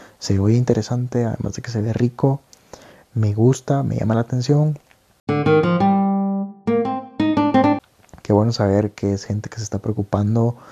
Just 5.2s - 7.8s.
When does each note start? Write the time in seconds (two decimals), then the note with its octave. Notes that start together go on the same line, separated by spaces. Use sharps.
5.29 D3
5.46 D#3
5.63 F3
5.80 G3
6.67 A#3
6.85 C4
7.20 D#4
7.37 D4
7.54 C4
7.64 D4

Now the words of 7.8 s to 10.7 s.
Qué bueno saber que es gente que se está preocupando,